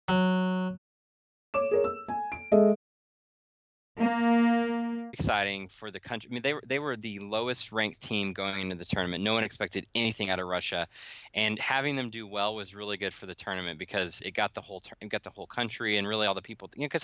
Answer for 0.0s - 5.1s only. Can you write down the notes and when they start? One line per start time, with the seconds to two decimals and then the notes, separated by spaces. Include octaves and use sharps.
0.09 F#3
1.54 C#5 D6 E7
1.71 G#4 A#4 C#5
1.84 E6
2.08 G#5
2.32 D7
2.52 G#3 G#4 A4 D#5 E5
3.98 A#3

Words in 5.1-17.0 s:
exciting for the country. I mean, they were, they were the lowest ranked team going into the tournament. No one expected anything out of Russia, and having them do well was really good for the tournament because it got the whole, tur- it got the whole country and really all the people, you know, because